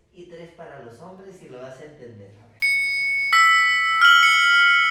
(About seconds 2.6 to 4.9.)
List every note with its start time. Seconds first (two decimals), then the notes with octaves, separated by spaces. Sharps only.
2.62 C#7
3.33 E6 B6
4.01 F6 F#7
4.23 C#7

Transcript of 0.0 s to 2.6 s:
y tres para los hombres y lo vas a entender.